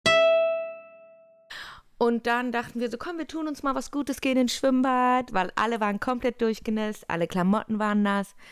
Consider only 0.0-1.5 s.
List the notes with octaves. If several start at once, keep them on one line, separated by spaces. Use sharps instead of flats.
E5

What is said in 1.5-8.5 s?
Und dann dachten wir so, komm, wir tun uns mal was Gutes, gehen ins Schwimmbad, weil alle waren komplett durchgenässt, alle Klamotten waren nass.